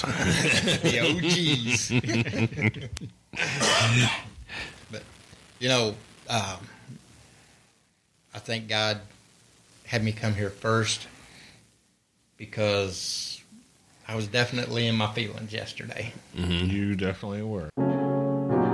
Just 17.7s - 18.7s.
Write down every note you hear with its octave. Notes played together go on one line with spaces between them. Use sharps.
C#3 F#3 A3 C#4
A#2 F#3 B3 D#4 G4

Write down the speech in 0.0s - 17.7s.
the OGs. but you know, um, I think God had me come here first because I was definitely in my feelings yesterday. you definitely were.